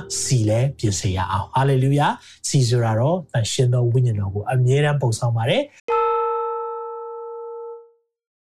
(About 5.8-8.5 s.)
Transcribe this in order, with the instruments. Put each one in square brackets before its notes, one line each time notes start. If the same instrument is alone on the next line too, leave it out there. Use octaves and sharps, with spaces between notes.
[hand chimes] A#4 A5 E6